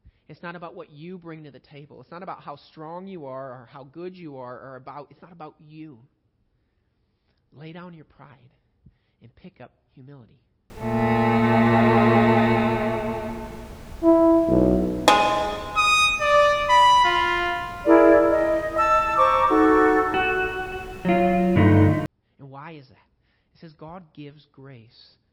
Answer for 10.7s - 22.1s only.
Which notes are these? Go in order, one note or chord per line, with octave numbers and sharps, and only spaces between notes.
A#2 A3
E4
B1
G#3
D#6
D5
B5
F4
E4 G#4 A#4 D5
D#5
A5 E6
C5 A#5 C#6 D6
D#4 F#4 A4 C#6
F#4
F#3 F4
G2 D3 A3 D#4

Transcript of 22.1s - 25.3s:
And why is that? It says God gives grace